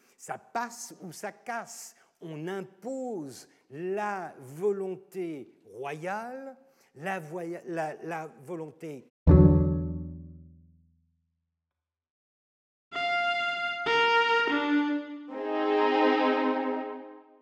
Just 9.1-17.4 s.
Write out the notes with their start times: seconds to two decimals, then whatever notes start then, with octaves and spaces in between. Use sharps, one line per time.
9.27 E2 D3 F#3
12.93 F5
13.86 A#4
14.50 D4
15.31 C4 D#4 G#4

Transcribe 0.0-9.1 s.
Ça passe ou ça casse. On impose la volonté royale la, volonté